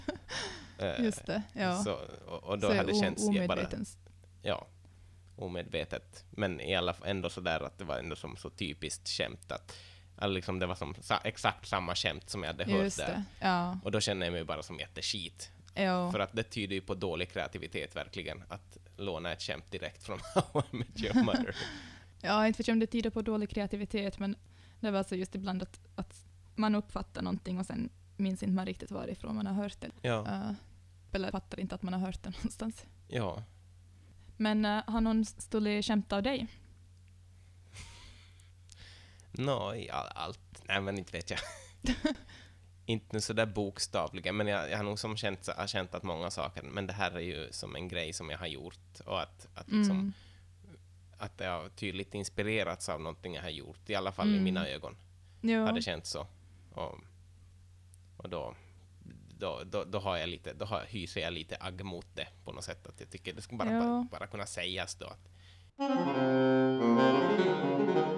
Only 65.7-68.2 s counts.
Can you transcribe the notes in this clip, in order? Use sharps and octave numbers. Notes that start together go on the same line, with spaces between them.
C#4
C4
F3
C#3
C3
A#2
C3
C#3
F3
G#3
F#3
D#3
C#3
G#3
F#3
D#3